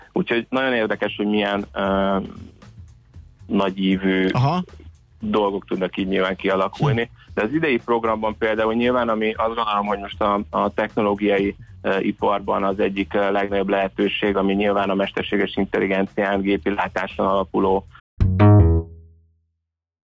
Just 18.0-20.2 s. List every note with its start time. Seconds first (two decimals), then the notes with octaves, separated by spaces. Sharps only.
18.20 F#2
18.39 G#2
18.59 E2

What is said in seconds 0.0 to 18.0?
Úgyhogy nagyon érdekes, hogy milyen uh, nagyívű Aha. dolgok tudnak így nyilván kialakulni. De az idei programban például nyilván, ami azt gondolom, hogy most a, a technológiai uh, iparban az egyik uh, legnagyobb lehetőség, ami nyilván a mesterséges intelligencián, gépi látáson alapuló